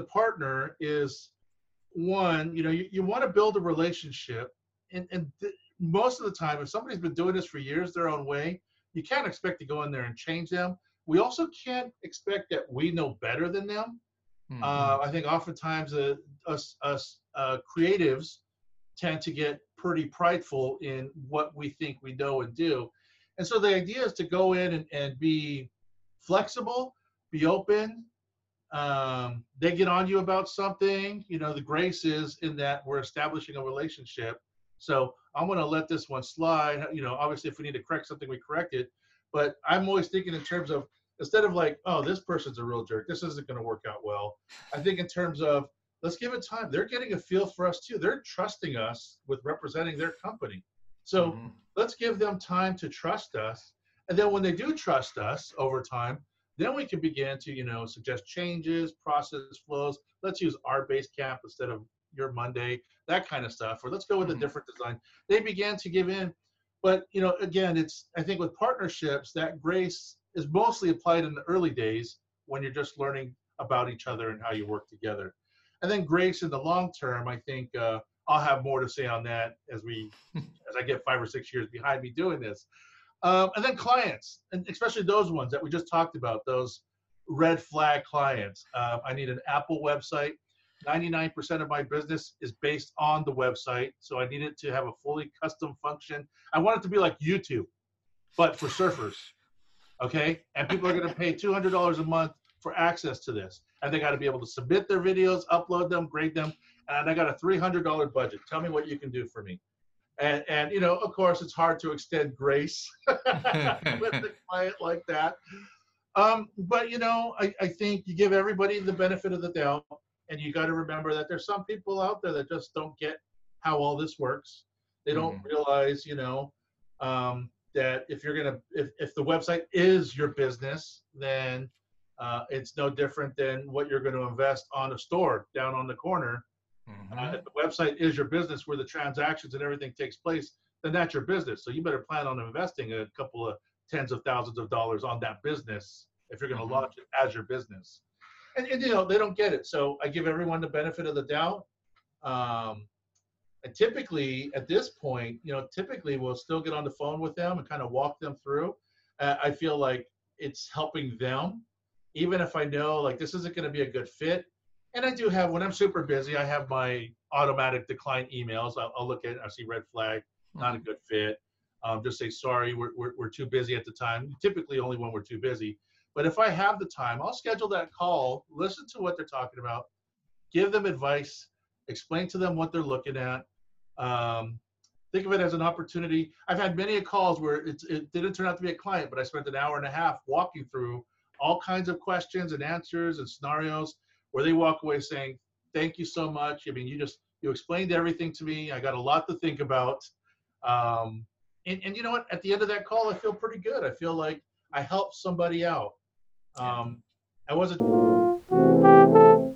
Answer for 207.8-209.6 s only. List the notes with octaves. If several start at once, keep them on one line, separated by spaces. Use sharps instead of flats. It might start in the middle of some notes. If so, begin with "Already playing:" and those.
Already playing: B1 A2 F#3 A#3
F4
E2 C3 E3 A3 C4 F#4
G4
A4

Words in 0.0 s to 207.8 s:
partner is one, you know, you, you want to build a relationship and, and most of the time, if somebody's been doing this for years their own way, you can't expect to go in there and change them. We also can't expect that we know better than them. Mm-hmm. Uh, I think oftentimes uh, us, us uh, creatives tend to get pretty prideful in what we think we know and do. And so the idea is to go in and, and be flexible, be open. Um, they get on you about something. You know, the grace is in that we're establishing a relationship so I'm going to let this one slide. You know, obviously, if we need to correct something, we correct it. But I'm always thinking in terms of instead of like, oh, this person's a real jerk. This isn't going to work out well. I think in terms of let's give it time. They're getting a feel for us too. They're trusting us with representing their company. So mm-hmm. let's give them time to trust us. And then when they do trust us over time, then we can begin to, you know, suggest changes, process flows. Let's use our Basecamp instead of your Monday, that kind of stuff, or let's go with a mm-hmm. different design. They began to give in. But you know, again, it's I think with partnerships, that grace is mostly applied in the early days when you're just learning about each other and how you work together. And then grace in the long term, I think uh, I'll have more to say on that as we as I get five or six years behind me doing this. Um, and then clients, and especially those ones that we just talked about, those red flag clients. Um, I need an Apple website. 99% of my business is based on the website. So I need it to have a fully custom function. I want it to be like YouTube, but for surfers. Okay. And people are going to pay $200 a month for access to this. And they got to be able to submit their videos, upload them, grade them. And I got a $300 budget. Tell me what you can do for me. And, and you know, of course, it's hard to extend grace with a client like that. Um, but you know, I, I think you give everybody the benefit of the doubt and you got to remember that there's some people out there that just don't get how all this works. They don't Mhm. realize, you know, um, that if you're gonna if, if the website is your business, then uh, it's no different than what you're going to invest on a store down on the corner. Mhm. Uh, if the website is your business where the transactions and everything takes place, then that's your business. So you better plan on investing a couple of tens of thousands of dollars on that business if you're going to Mhm. launch it as your business. And, and you know they don't get it, so I give everyone the benefit of the doubt. Um, and typically at this point, you know, typically we'll still get on the phone with them and kind of walk them through. Uh, I feel like it's helping them, even if I know like this isn't going to be a good fit. And I do have when I'm super busy, I have my automatic decline emails. I'll, I'll look at it, I see red flag, not a good fit. Um, just say sorry, we're, we're, we're too busy at the time. Typically, only when we're too busy. But if I have the time, I'll schedule that call, listen to what they're talking about, give them advice, explain to them what they're looking at. Um, think of it as an opportunity. I've had many calls where it, didn't turn out to be a client, but I spent an hour and a half walking through all kinds of questions and answers and scenarios where they walk away saying, "Thank you so much. I mean, you just you explained everything to me. I got a lot to think about." Um, and, and you know what? At the end of that call, I feel pretty good. I feel like I helped somebody out. Um, I wasn't